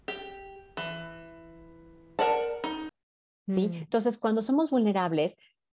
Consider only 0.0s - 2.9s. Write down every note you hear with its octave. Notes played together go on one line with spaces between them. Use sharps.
G4
E3
A#4 D5 F#5 A5
D#4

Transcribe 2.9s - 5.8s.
¿sí? Mm. Entonces, cuando somos vulnerables,